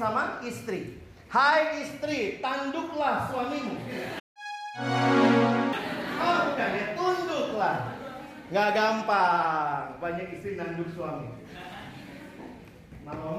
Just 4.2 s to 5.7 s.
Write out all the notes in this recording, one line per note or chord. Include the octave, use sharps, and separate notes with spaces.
G#5
B2 A#3 C#4 F#5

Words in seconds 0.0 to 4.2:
sama istri. Hai istri, tanduklah suamimu.